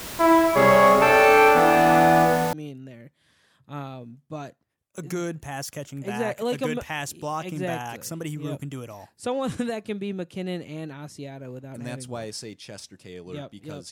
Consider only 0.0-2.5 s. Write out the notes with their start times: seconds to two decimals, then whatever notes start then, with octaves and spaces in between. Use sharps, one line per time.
0.20 E4
0.56 C3 G3 G#4 C#5
1.01 D4 A4 G5 A5
1.55 E3 B3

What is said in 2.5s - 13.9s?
mean there. Um, but A good pass catching back, Exact- like a a good m- pass blocking exactly. back, somebody who Yep. can do it all. someone that can be McKinnon and Asiata without. and that's having- why I say Chester Taylor Yep, because